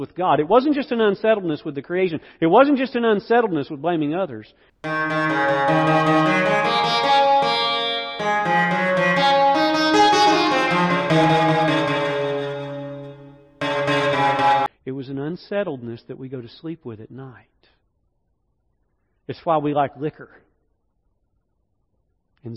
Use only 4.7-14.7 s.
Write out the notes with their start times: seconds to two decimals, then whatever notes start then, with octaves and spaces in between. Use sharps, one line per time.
4.84 D#3
5.10 D#3
5.30 C#3
5.48 C#3
5.68 D#3
5.87 D#3
6.06 D#3
6.26 F#3
6.46 G#3
6.64 A#3
6.84 A#3
7.03 C#4
7.42 A#3
8.19 G#3
8.45 F3
8.71 F#3
8.97 F3
9.16 C#4
9.55 D#4
9.74 D#4
9.94 G#4
10.13 F#4
10.27 D#4
10.32 F4
10.51 C4
10.71 F3
10.90 C#3
11.10 D#3
11.29 D#3
11.48 D#3
11.68 C#3
11.87 C#3
13.61 C#3
13.87 C#3
14.13 C3
14.39 C3